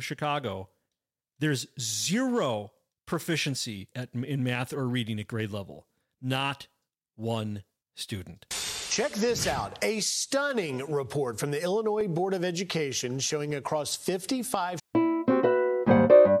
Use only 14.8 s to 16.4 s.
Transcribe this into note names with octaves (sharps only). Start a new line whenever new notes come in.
E4
C4 F#4 G4
F#4 B4 E5
D#2 G#2 G3 G#3 C5 F#5
D#4 F#4 C5 D5
G2